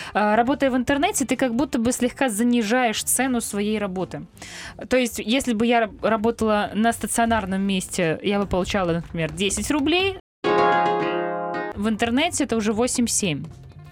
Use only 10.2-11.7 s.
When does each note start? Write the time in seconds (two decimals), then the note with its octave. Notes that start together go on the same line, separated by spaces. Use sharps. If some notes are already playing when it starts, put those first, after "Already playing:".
10.44 F3 G#3 D#4 G#4 C#5
10.58 C#5 F5
10.72 G#4
10.86 G#4
11.00 F3 G#3 D#4
11.54 G#3 D#4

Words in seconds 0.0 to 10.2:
А, работая в интернете, ты как будто бы слегка занижаешь цену своей работы. То есть, если бы я работала на стационарном месте, я бы получала, например, 10 рублей,